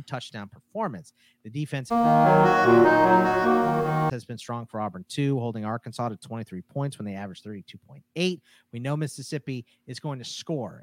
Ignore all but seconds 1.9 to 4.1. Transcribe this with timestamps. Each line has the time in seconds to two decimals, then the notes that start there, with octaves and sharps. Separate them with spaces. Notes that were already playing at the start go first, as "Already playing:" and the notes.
Already playing: A#3
2.04 D#3
2.25 F#3
2.44 F#4
2.64 A#2
2.84 D#4
3.03 F#3
3.24 F#4
3.43 A#3
3.63 D#3
3.83 D#3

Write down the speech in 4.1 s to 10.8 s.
has been strong for Auburn too, holding Arkansas to 23 points when they averaged 32.8. We know Mississippi is going to score